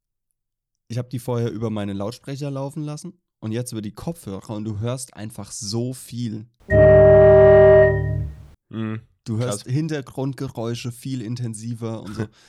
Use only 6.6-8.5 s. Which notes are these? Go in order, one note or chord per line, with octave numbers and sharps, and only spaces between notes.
C#2 G#2 D3 G3 D#5